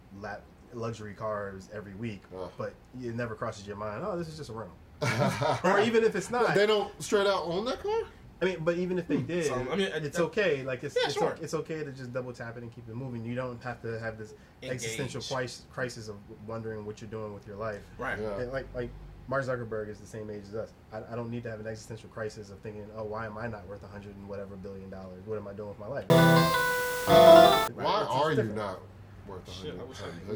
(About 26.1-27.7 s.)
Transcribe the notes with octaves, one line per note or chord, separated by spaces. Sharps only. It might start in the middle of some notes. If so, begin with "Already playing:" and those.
Already playing: E2 C3 G3
B4
C5
B4
G2 F3 A3
E4
F4
G4
A4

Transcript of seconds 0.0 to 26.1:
la- luxury cars every week, Ugh. but it never crosses your mind. Oh, this is just a rental. or even if it's not, they don't straight out own that car. I mean, but even if they hmm. did, So, I mean, it's okay. Like it's Yeah, it's, sure. it's okay to just double tap it and keep it moving. You don't have to have this existential Engage. crisis, crisis of wondering what you're doing with your life. Right. Yeah. And like like Mark Zuckerberg is the same age as us. I, I don't need to have an existential crisis of thinking, oh, why am I not worth a hundred and whatever billion dollars? What am I doing with my life?